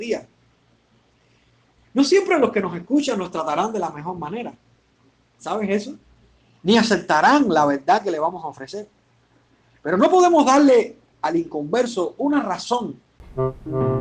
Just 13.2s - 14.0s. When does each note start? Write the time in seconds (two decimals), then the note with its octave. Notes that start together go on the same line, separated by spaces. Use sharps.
13.38 C3
13.66 C3 D#3
13.81 A#2